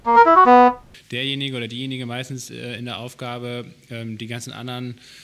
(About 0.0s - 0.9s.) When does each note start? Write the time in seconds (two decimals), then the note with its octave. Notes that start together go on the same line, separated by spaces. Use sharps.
0.06 A#3
0.16 A#4
0.26 E4
0.36 F#4
0.46 B3